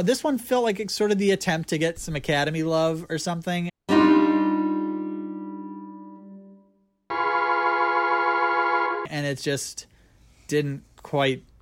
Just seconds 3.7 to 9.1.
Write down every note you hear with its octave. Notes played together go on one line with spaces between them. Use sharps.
G3 D4 D#4 F4
F4 G#4 B4 C6 C#6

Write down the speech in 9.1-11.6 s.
and it just didn't quite